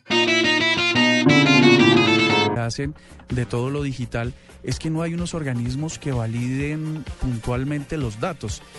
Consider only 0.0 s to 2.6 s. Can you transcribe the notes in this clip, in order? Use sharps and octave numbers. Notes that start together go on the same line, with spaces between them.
A#2 D#4
E4
D#4
E4
F4
B2 D#4
D3 E4
C#3
C3 F4
B2
A#2 F#4
A2 G4
A#2
G#4
A2 A4
A4
G#2 A4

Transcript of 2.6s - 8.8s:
hacen de todo lo digital es que no hay unos organismos que validen puntualmente los datos.